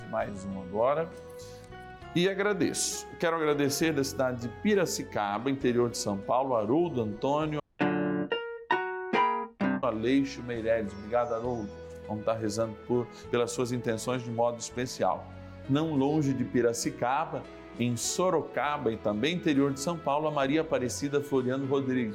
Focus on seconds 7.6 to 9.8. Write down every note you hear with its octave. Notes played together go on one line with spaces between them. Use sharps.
F#2 A#2 D3
A#4
F#4 A#5
A#3 G#4 A#4 G5 A#5 B5
G2 C3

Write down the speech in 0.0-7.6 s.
mais um agora e agradeço. Quero agradecer da cidade de Piracicaba, interior de São Paulo, Haroldo Antônio